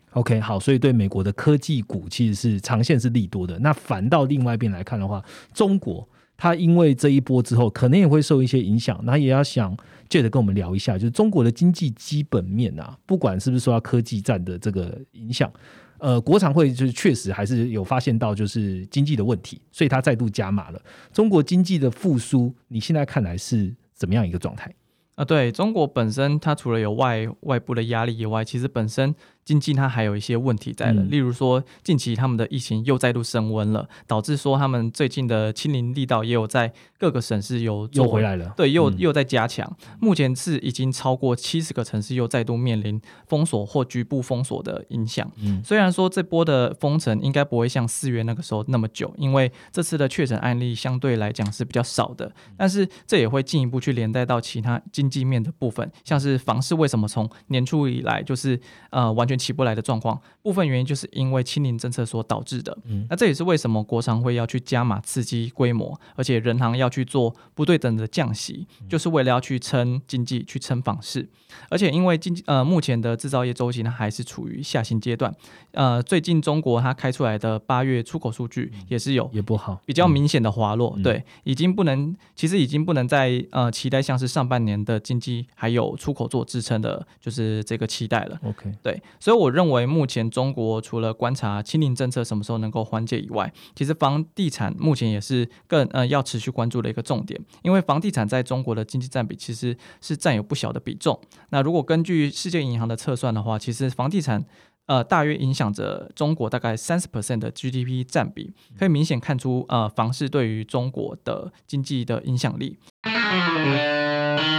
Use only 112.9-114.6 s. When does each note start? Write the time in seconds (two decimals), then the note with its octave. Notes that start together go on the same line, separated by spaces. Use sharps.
113.06 A3
113.15 A#3
113.23 G#3
113.31 F#3
113.38 F3
113.46 E3
113.55 D#3
113.64 C#3
113.71 D3
114.37 D#3